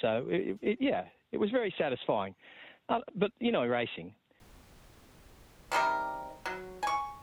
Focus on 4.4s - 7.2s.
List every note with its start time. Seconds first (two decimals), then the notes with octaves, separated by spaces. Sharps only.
5.72 C3 D#3 G3 A#4
6.45 F#3
6.83 G#5 C#6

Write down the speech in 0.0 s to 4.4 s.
So it, it, yeah, it was very satisfying. Uh, but you know, racing,